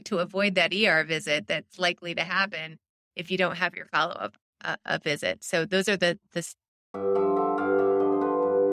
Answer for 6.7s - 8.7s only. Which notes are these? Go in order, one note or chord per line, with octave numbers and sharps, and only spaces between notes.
G2 E5
F3 E5
D3 E5
G2 F5
G2 E5
F3 D#5
C5
D3 B4
G2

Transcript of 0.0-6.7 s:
To avoid that ER visit that's likely to happen if you don't have your follow up uh, visit. So those are the, the